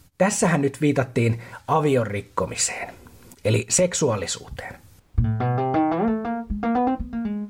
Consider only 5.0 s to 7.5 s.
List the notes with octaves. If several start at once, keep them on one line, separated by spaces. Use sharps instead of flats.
A#2
A2
B2
C3
D#3
E3
A#3
A3
A#3
G#3
A#3
B3
C4
B3
A#3
G#3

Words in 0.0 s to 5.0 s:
tässähän nyt viitattiin avion rikkomiseen, eli seksuaalisuuteen.